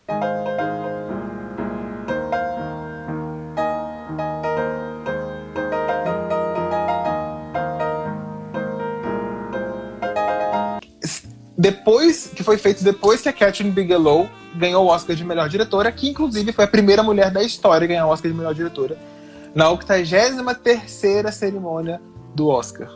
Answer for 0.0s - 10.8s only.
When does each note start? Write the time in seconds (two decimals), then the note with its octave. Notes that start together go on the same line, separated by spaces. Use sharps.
0.08 G#2 D#3 G#3 D#5 G#5
0.21 C5 F5
0.46 C5
0.58 G#2 D#3 G#3 C5 F5
0.84 C5
1.08 C2 A#2 G#3
1.58 C2 A#2 G#3
2.08 D#2 D#3 A#3 C5
2.32 C5 F5
2.57 D#2 D#3 A#3
3.08 D#2 D#3 A#3
3.57 D#2 D#3 A#3 D#5 G#5
4.07 D#2 D#3 A#3
4.18 D#5 G#5
4.43 A#4 D#5
4.56 D#2 D#3 A#3 C5
5.06 D#2 D#3 G#3 C5
5.55 D#2 D#3 G#3 C5
5.72 A#4 D#5
5.88 C5 F5
6.05 F2 F3 G#3 A#4 D#5
6.30 A#4 D#5
6.55 F2 F3 G#3 A#4 D#5
6.71 D#5 G#5
6.88 F5 A#5
7.05 D#2 D#3 A#3 D#5 G#5
7.54 D#2 D#3 A#3 C5 F5
7.79 A#4 D#5
8.05 G#2 D#3 A#3
8.54 G#2 D#3 A#3 C5
8.79 A#4
9.03 C2 A#2 G#3 A#4
9.53 C2 A#2 G#3 C5
10.02 G#2 C5 F5
10.06 G#3
10.16 D#5 G#5
10.28 C5 F5
10.40 D#5 G#5
10.52 G#2 G#3 F5 A#5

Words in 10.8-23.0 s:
depois que foi feito depois que a Catherine Bigelow ganhou o Oscar de melhor diretora, que inclusive foi a primeira mulher da história a ganhar o Oscar de melhor diretora, na 83 cerimônia do Oscar.